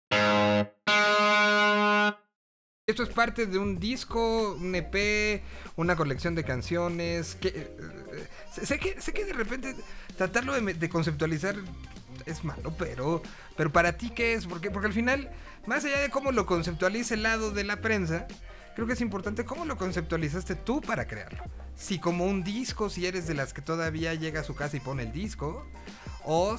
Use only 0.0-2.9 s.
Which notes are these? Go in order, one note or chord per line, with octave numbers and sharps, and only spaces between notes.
G#2
G#3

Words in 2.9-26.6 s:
esto es parte de un disco, un EP, una colección de canciones? Eh, eh, sé, que, sé que de repente tratarlo de, conceptualizar es malo, pero, pero para ti, ¿qué es? Porque, porque al final, más allá de cómo lo conceptualiza el lado de la prensa, creo que es importante cómo lo conceptualizaste tú para crearlo. Si como un disco, si eres de las que todavía llega a su casa y pone el disco, o